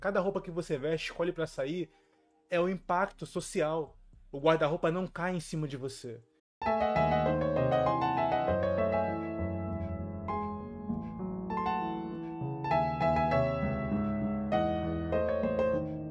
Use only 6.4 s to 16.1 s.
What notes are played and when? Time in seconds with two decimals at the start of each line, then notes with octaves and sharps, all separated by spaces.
6.62 A5
6.66 A3 E5 G#5
6.80 D#5 F#5
6.96 D#2 E5 G#5
7.11 D#5 F#5
7.26 D#3 C5
7.41 C#5
7.56 C3 C5 D#5
7.71 D#5 F#5
7.86 E3 G#5 C6
8.01 F#5 A5
8.17 E3 E5 G#5
8.32 D#5 F#5
8.47 F#2 C5 D#5
8.63 C#5
8.78 A3 C#5 E5
8.92 E5 G#5
9.08 E3
9.38 F#2
9.68 E1
9.99 E1
10.28 G#3 G#5 C6
10.60 F#1
10.89 A1
11.19 F#3
11.50 A3 A5
11.57 C6
11.66 F#5 A5
11.80 E3
12.11 E3
12.41 C#3
12.64 A5
12.71 D#2 E5 G#5
13.01 D#2 E5 G#5
13.16 E5 G#5
13.31 C3 C#5 E5
13.62 C#2
13.91 G#2
14.22 G#2
14.52 E2 D#5 F#5
14.83 E2
15.12 A3 C5 D#5
15.29 C#5
15.43 A1 C5
15.59 C5
15.73 D#3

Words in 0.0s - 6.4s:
Cada roupa que você veste, escolhe para sair, é o impacto social. O guarda-roupa não cai em cima de você.